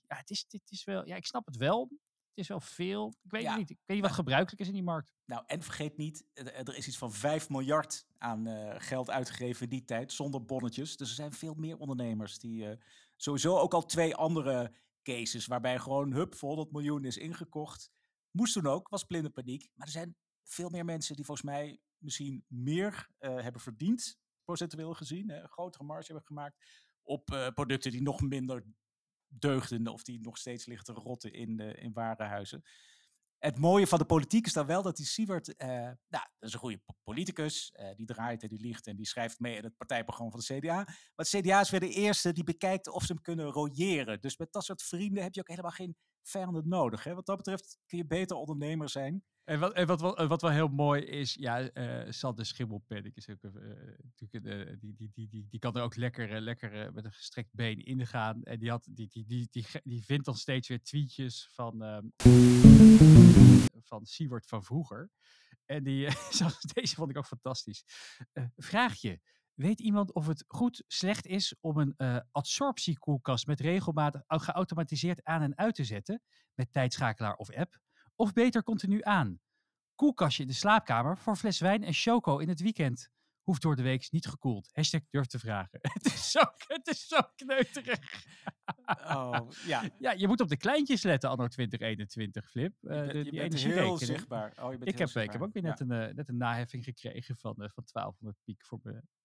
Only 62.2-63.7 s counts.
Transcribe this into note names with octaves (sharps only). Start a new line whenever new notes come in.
B2
G#1 C#3 A3
A3
D#3
A#2 F3
G2 B2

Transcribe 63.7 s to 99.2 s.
van Siewert van vroeger. En die, eh, deze vond ik ook fantastisch. Eh, vraagje. Weet iemand of het goed, slecht is om een eh, absorptiekoelkast met regelmaat au- geautomatiseerd aan en uit te zetten, met tijdschakelaar of app, of beter continu aan? Koelkastje in de slaapkamer voor fles wijn en choco in het weekend. Hoeft door de week niet gekoeld. Hashtag durf te vragen. het, is zo, het is zo kneuterig. Oh, ja. ja, je moet op de kleintjes letten anno 2021, Flip. Eh, bent- de- je die bent energierekening. heel zichtbaar. Oh, je bent ik, heb, ik heb ook weer net, Ja. een, eh, net een naheffing gekregen van, eh, van 1200 piek voor mijn